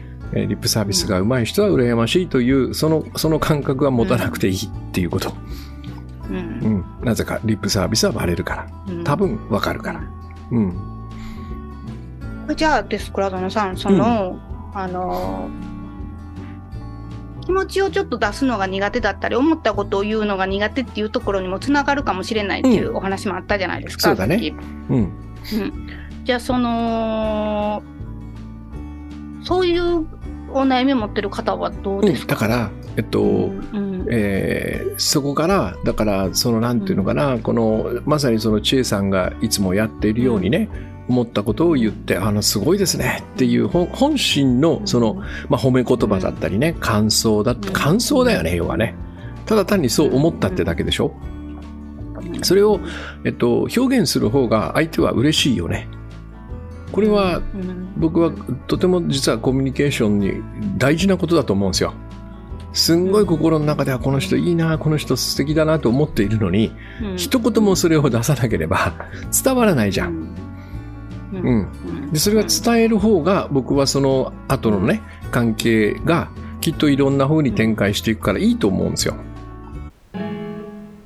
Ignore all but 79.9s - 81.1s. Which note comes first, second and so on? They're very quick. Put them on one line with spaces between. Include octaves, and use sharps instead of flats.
G#3 A3 E3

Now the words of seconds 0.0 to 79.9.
えーリップサービスが上手い人は羨ましいという、その、 その感覚は持たなくていいっていうこと。うんうん。なぜか、リップサービスはバレるから。うん多分わかるから。うん。じゃあです倉園さんその、あの気持ちをちょっと出すのが苦手だったり思ったことを言うのが苦手っていうところにもつながるかもしれないっていうお話もあったじゃないですか。そうだねうん。うん、じゃあそのそういうお悩みを持ってる方はどううん。ですか、だから、えっと、うんえーそこから、だから、その、なんていうのかな、この、まさにその、千恵さんがいつもやっているようにね、思ったことを言って、あの、すごいですねっていう、本本心の、その、まあ、褒め言葉だったりね、感想だ、感想だよね、要はね。ただ単にそう思ったってだけでしょ？それを、えっと、表現する方が相手は嬉しいよね。これは、うん僕はとても実はコミュニケーションに大事なことだと思うんですよ。すんごい心の中ではこの人いいな、この人素敵だなと思っているのに、うん一言もそれを出さなければ伝わらないじゃん。うんうん。で、それは伝える方が僕はその後のね、関係がきっといろんな風に展開していくからいいと思うんですよ。